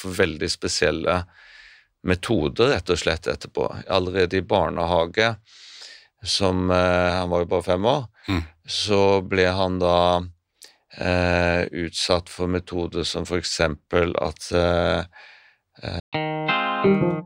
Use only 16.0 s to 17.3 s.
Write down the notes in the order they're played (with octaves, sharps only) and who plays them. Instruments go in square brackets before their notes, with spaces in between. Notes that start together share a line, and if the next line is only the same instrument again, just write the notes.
[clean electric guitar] D#3
G#3 C4 F4 C5
[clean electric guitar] D#3 [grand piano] G3
[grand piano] F3